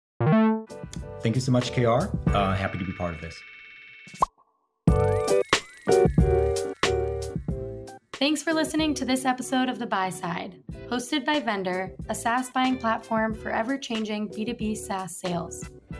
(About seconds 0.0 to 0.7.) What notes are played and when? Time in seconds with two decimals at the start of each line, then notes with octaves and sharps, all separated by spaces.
0.20 A#2
0.26 D#3
0.32 A3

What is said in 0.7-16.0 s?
Thank you so much, KR. Uh, happy to be part of this. Thanks for listening to this episode of The Buy Side, hosted by Vendr, a SaaS buying platform for ever changing B2B SaaS sales.